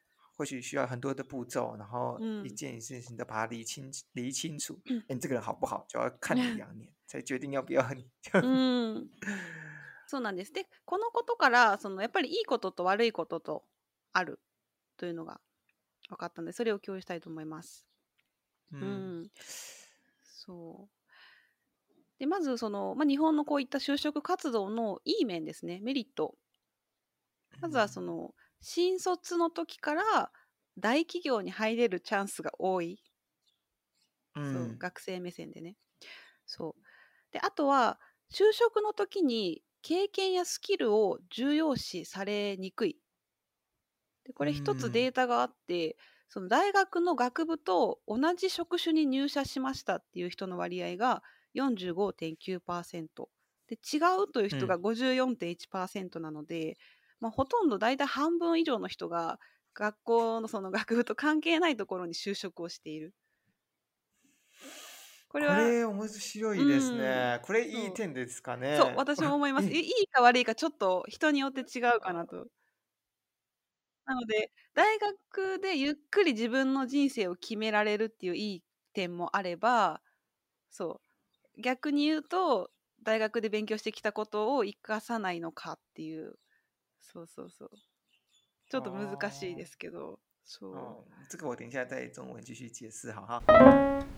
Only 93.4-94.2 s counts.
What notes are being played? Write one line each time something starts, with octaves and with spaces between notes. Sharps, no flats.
D#5
E5
C4
C#4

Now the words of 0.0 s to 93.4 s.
或许需要很多的步骤，然后一嗯件事情都把它理清理清楚。嗯这个人好不好，就要看你两年才决定要不要你。うんそうなんです。でこのことからそのやっぱりいいことと悪いこととあるというのが分かったのでそれを共有したいと思います。う嗯ん、そう。でまずその、まあ、日本のこういった就職活動のいい面ですねメリット。まずはその新卒の時から大企業に入れるチャンスが多い、嗯そう学生目線でね。そう。であとは就職の時に経験やスキルを重要視されにくい。でこれ一うん。つデータがあってその大学の学部と同じ職種に入社しましたっていう人の割合が45.9% で違うという人が54.1%なので、まあ、ほとんど大体半分以上の人が学校のその学部と関係ないところに就職をしている。ここれはれ面白いですうね。これいい点ですかね。そう私も思います。いいいいか悪いかちょっと人によって違うかなと。なので大学でゆっくり自分の人生を決められるっていういい点もあればそう逆に言うと大学で勉強してきたことを生かさないのかっていうそうそうそうちょっと難しいですけど、哦，这个我等一下再中文继续解释好哈。